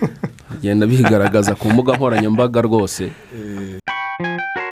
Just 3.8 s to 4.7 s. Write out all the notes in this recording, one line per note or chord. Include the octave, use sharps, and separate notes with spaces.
G5 B5 C#6
F3 G#5
G5
F#4 A#4 C#5 A5 C6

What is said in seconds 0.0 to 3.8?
bagenda bigaragaza ku mbuga nkoranyambaga rwose.